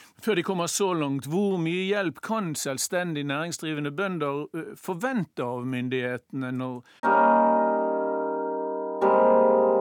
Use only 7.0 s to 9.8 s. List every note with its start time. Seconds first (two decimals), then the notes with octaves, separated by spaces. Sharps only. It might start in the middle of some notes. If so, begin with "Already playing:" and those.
7.03 G3 A#3 C#4 D#4
9.01 C3 G3 G#3 A#3